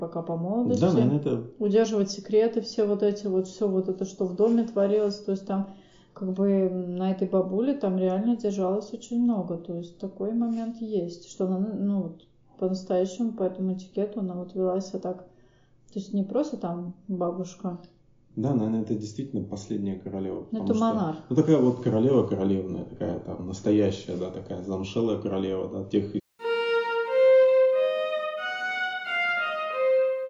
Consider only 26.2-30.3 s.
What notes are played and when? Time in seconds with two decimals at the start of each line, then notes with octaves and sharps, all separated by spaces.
26.42 A#4
27.08 C5
27.74 D#5
28.40 F#5
29.06 F5
29.40 D#5
29.73 C5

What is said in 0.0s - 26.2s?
пока по молодости, да, наверное, это... удерживать секреты, все вот эти вот, все вот это, что в доме творилось. То есть там как бы на этой бабуле там реально держалось очень много. То есть такой момент есть, что она, ну, вот, по-настоящему по этому этикету она вот вела себя так. То есть не просто там бабушка. Да, наверное, это действительно последняя королева. Это что, монарх. Ну, такая вот королева королевная, такая там настоящая, да, такая замшелая королева, да, тех и